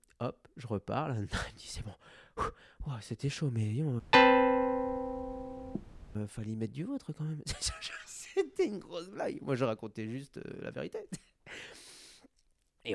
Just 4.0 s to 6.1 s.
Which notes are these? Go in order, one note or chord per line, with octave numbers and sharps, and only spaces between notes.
C4 B4 A5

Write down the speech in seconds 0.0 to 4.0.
Hop, je repars. Là, il me dit c'est bon. C'était chaud, mais yon,